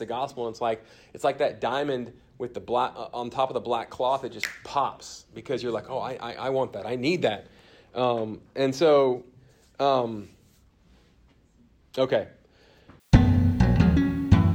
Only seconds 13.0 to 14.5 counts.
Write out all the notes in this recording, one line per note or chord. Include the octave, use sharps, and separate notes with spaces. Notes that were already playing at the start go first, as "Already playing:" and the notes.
E1 F#2 A3 B3
A#1 F#3
D#2 F3 F#3 G#3
C#4
F#2 A2 E3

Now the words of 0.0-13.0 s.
the gospel, and it's like, it's like that diamond with the black uh, on top of the black cloth it just pops because you're like oh i i, I want that. I need that. Um, and so um, okay.